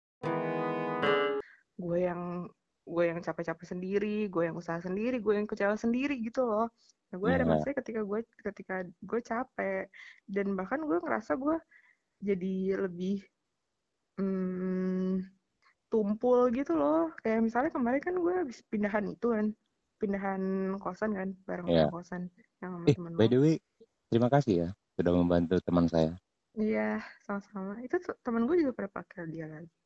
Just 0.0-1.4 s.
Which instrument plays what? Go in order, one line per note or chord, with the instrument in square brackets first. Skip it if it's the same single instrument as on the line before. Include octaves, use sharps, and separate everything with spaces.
[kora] D#3 E3 [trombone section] G#3 B3
[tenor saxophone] D3 [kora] C#4 D4 G#4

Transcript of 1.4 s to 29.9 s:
gue yang gue yang capek-capek sendiri gue yang usaha sendiri gue yang kecewa sendiri gitu loh. Nah, gue ada Iya. masanya ketika gue ketika gue capek dan bahkan gue ngerasa gue jadi lebih hmm, tumpul gitu loh. Kayak misalnya kemarin kan gue habis pindahan itu kan pindahan kosan kan bareng Iya. pindah kosan yang sama eh temen by the way terima kasih ya sudah membantu teman saya Iya, sama-sama. Itu tuh temen gue juga pada pakai dia lagi.